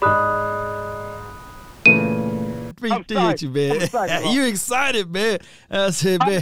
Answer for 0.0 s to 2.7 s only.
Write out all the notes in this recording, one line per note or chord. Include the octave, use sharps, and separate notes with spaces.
G#2 G#4 D5 D#5 B5 D#6 F#6
A#2 C#3 E3 A3 D#7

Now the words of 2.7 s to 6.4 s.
Appreciate excited. you, man. Excited, you excited, man? I said, How man.